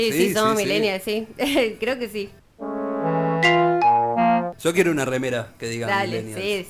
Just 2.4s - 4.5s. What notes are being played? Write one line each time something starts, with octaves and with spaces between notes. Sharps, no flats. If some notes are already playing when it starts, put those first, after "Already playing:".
G#3 A3 C#4
E3
F4 B6 C7 F7
A#2 G#5
F3 A#3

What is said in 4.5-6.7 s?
Yo quiero una remera que diga Dale, millennials.